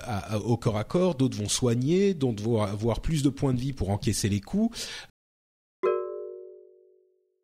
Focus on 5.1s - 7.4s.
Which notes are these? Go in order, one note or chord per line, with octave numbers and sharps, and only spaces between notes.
F#4 G#4 A#4 D5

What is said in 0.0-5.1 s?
au corps à corps, d'autres vont soigner, d'autres vont avoir plus de points de vie pour encaisser les coups.